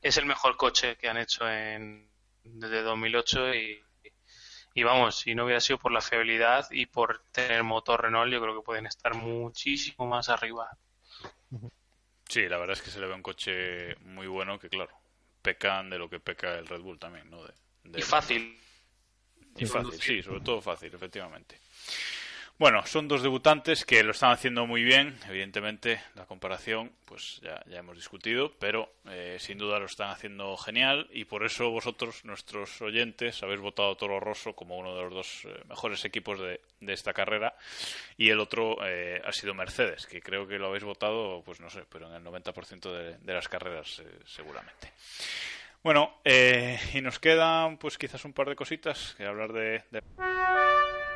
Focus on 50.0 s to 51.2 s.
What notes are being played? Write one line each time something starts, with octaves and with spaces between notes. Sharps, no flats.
F#4
D5